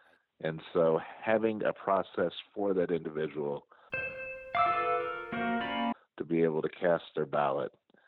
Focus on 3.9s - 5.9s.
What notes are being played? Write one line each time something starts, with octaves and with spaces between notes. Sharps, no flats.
C5
F5 D6 E6
F4 A4 B4
A#4
A#3 F#4 A#4 C5
A#3 C#4 F4 D5 B5